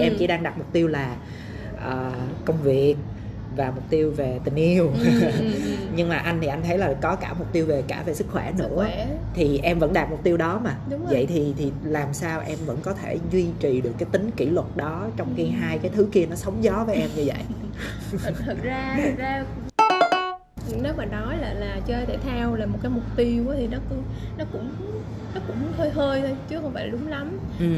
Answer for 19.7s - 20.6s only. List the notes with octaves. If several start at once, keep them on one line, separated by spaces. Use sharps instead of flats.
A4
F#4
F5
F#4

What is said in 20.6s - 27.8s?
nếu mà nói là là chơi thể thao là một cái mục tiêu thì nó cũng nó cũng nó cũng hơi hơi thôi chứ không phải là đúng lắm ừ.